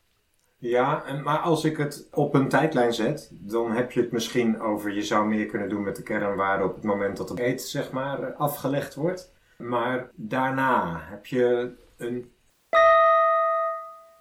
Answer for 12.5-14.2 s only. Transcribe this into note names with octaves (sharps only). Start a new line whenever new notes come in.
E5 D#6 A#6